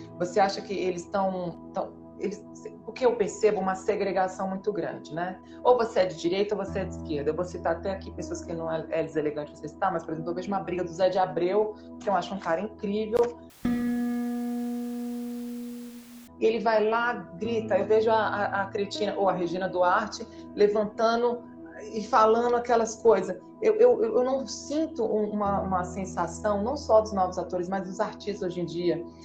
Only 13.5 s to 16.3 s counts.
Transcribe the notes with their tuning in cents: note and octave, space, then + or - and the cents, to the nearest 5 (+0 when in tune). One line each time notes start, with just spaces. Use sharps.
B3 -45